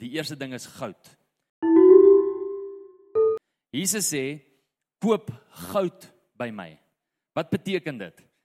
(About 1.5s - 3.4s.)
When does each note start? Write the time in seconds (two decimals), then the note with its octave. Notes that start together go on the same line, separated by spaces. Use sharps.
1.63 E4
1.76 F#4
1.89 G4
2.03 G4
3.15 A4